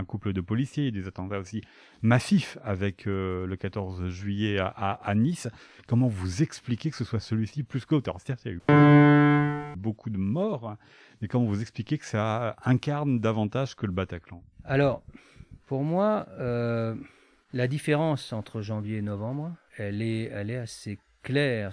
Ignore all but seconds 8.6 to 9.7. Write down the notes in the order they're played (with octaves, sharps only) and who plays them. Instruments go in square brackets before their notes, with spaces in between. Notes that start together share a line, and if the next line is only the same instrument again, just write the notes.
[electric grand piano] D3